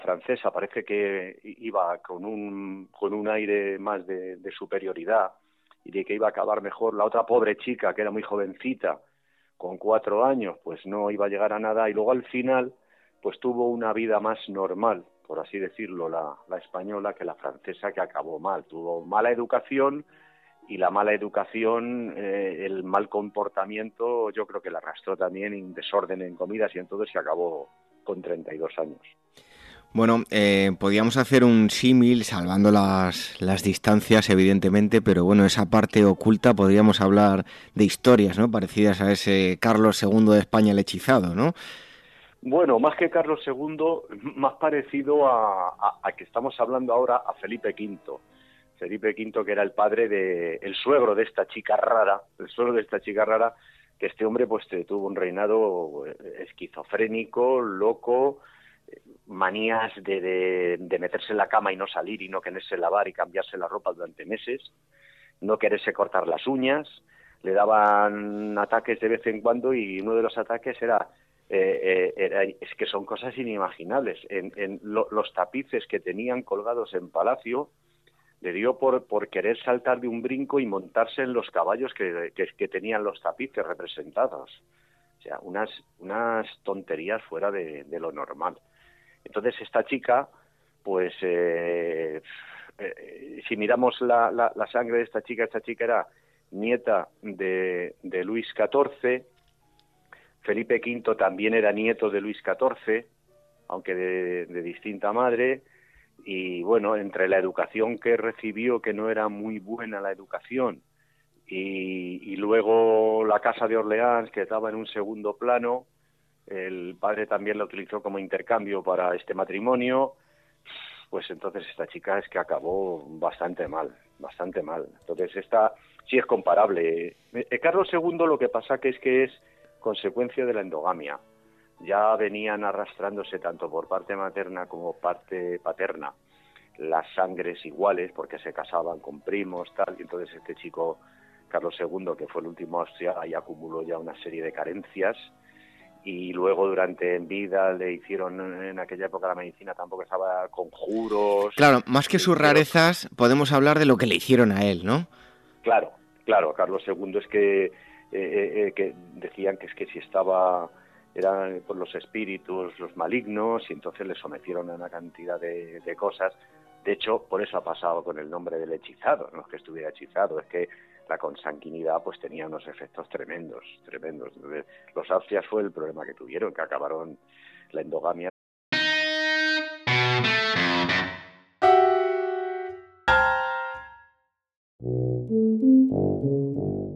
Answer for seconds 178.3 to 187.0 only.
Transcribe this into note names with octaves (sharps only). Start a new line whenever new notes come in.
D#4
B2
A3
F2
F#2
F#4 G4 E5 F#5
C5 G5 A5 A#5 F6 G#6
B1
A3
C4
G1
C#3
G1